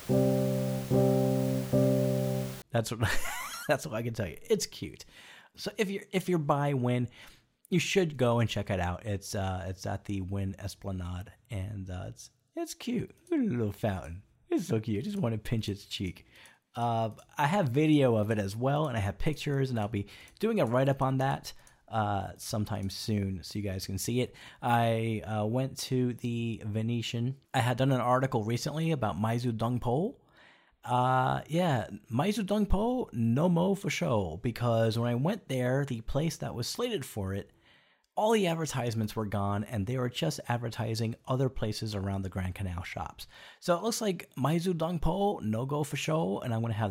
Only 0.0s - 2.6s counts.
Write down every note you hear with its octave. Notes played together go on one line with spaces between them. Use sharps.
C3 G3 C4 G4 D5
C3 G3 C4 G4 D5
C3 G3 C4 G4 D5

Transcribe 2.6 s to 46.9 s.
That's what, that's what I can tell you. It's cute. So if you're, if you're by Wynn, you should go and check it out. It's, uh, it's at the Wynn Esplanade and, uh, it's, it's cute. Look at the little fountain. It's so cute. I just want to pinch its cheek. Uh, I have video of it as well, and I have pictures, and I'll be doing a write up on that uh, sometime soon so you guys can see it. I uh, went to the Venetian. I had done an article recently about Meizhou Dongpo. Uh, yeah, Meizhou Dongpo, no mo for show, because when I went there, the place that was slated for it all the advertisements were gone and they were just advertising other places around the Grand Canal shops. So it looks like Meizhou Dongpo, no go for show, and I'm going to have